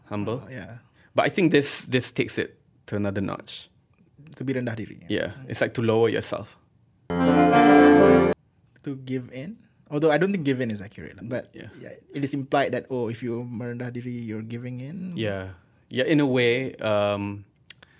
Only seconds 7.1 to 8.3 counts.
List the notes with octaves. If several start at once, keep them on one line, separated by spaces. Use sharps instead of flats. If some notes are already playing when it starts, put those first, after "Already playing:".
Already playing: F2
C4
D3
F4
D3 A#3
G3
F2
F2 G3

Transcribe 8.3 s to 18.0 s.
To give in. Although I don't think give in is accurate, but Yeah. yeah. it is implied that oh, if you merendah diri, you're giving in. Yeah, yeah. In a way, um,